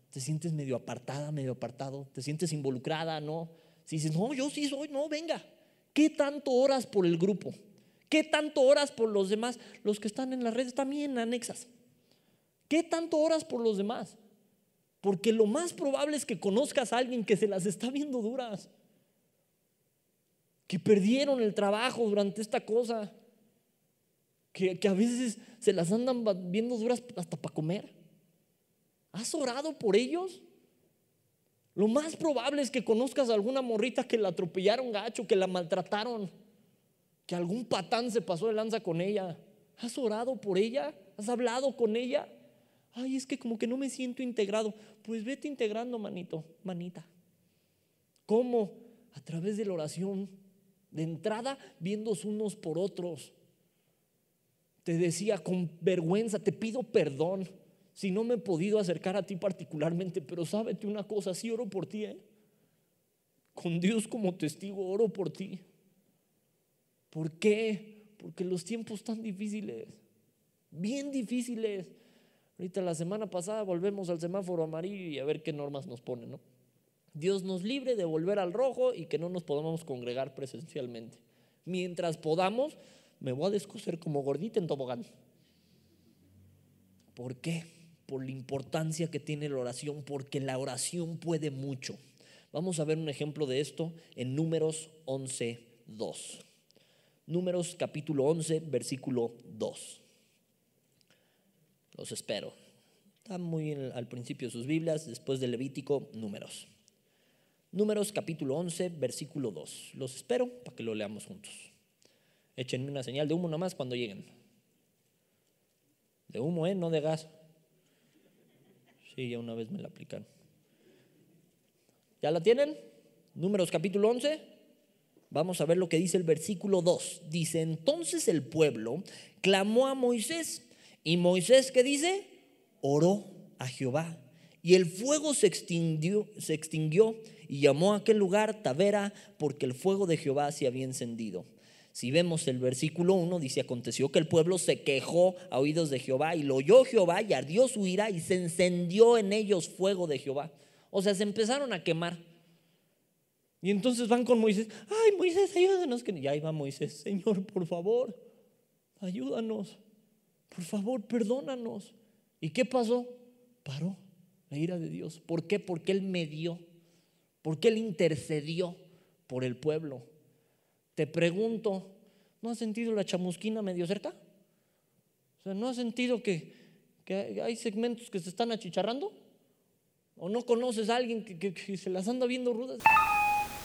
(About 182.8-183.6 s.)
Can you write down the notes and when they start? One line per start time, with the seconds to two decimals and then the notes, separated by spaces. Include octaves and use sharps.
182.86 A5
182.96 D#6
183.07 G#5